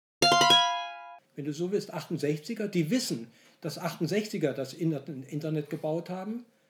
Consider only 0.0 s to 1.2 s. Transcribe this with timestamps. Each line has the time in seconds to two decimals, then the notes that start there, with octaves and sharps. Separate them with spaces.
0.22 F5
0.32 C6
0.41 B5
0.50 G#5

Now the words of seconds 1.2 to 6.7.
wenn du so willst, 68er, die wissen, dass 68er das Internet gebaut haben,